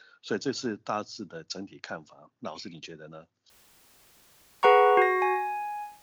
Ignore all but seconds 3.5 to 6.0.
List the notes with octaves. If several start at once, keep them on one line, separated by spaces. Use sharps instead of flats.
G#4 B4 F#5 A#5 C#6
F#4 A#6
G#5